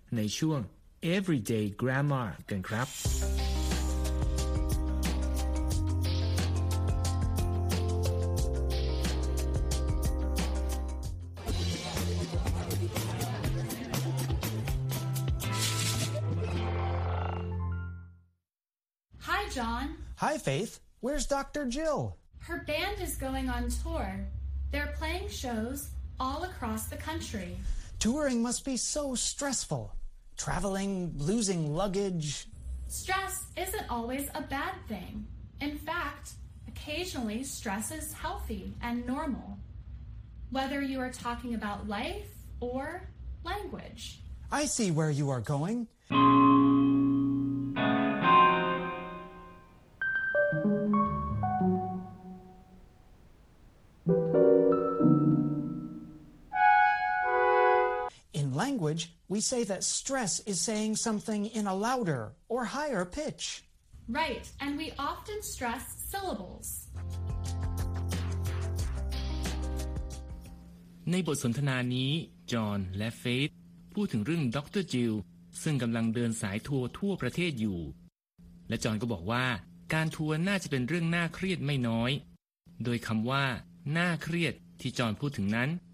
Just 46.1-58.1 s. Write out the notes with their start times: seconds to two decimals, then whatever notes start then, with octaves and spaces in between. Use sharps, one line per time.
46.11 B1 C#4 G#4 C6
47.76 C#3 G#3 A3 B3
48.21 F3 F#3 C4 D#4 C5
50.02 G6
50.15 G6
50.35 D5
50.52 D#3
50.64 G#3
50.93 C#6
51.06 D2
51.31 G#2
51.43 F#5
51.61 F#3
54.06 E3 F3 G4 B4
54.33 C#4 F#4 A#4 B4 D5
54.72 E6
55.00 D3 F3 A#3 B3 D4 D#4
56.54 F#5 G#5
57.26 F#4 G#4 B4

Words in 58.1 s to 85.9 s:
In language, we say that stress is saying something in a louder or higher pitch. Right, and we often stress syllables. ในบทสนทนานี้จอห์นและเฟธพูดถึงเรื่องดรจิลซึ่งกำลังเดินสายทัวร์ทั่วประเทศอยู่และจอห์นก็บอกว่าการทัวร์น่าจะเป็นเรื่องน่าเครียดไม่น้อยโดยคำว่าน่าเครียดที่จอห์นพูดถึงนั้น